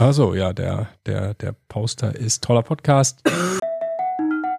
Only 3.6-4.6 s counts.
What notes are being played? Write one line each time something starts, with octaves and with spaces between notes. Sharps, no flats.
E5
E5
F#5
D#4
F6
F#5